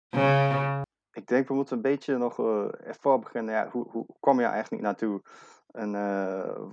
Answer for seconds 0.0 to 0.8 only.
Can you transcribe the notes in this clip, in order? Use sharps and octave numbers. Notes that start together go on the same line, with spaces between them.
C#3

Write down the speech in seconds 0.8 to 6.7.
ik denk we moeten een beetje nog uh, ervoor beginnen. Ja, hoe, hoe kom je eigenlijk naartoe? En uh,